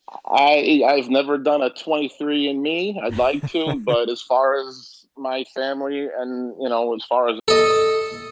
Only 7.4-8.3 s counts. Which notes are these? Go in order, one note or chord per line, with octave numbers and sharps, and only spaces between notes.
A4 D#5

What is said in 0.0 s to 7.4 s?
I I've never done a 23 and me. I'd like to, but as far as my family and you know, as far as